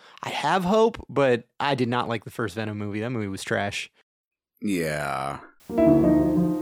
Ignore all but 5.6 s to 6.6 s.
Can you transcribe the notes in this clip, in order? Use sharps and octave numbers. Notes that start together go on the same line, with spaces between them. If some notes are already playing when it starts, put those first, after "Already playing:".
A#3
E4
D2
F3 D#4
F3
F3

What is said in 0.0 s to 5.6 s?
I have hope, but I did not like the first Venom movie. That movie was trash. yeah.